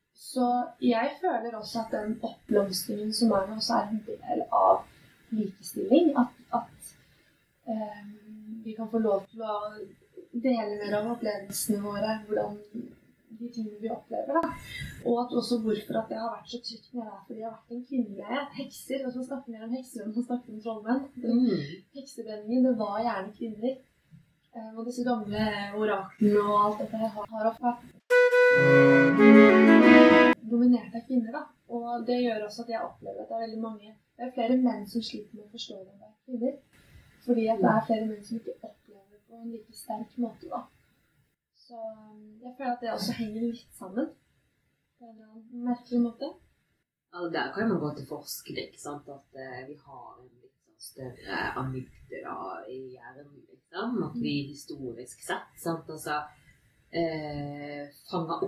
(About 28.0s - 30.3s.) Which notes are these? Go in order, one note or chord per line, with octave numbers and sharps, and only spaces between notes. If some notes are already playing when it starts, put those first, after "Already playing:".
B4
B4
C#3 E3
A3 C#4 G#4
G#4
F#4
E4
B3 D#4 E4 F#4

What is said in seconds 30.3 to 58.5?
dominert av kvinner. da. Og det gjør også at jeg opplever at det er veldig mange Det er flere menn som sliter med å forstå enn det er kvinner. Fordi at det er flere menn som ikke opplever det på en like sterk måte. da. Så um, jeg føler at det også henger litt sammen. På en eller annen merkelig måte. Altså, der kan man gå til forskning, sant? at uh, vi har en litt sånn større amygdala i hjernen. Liksom. At vi historisk sett sant? Altså, uh, fanger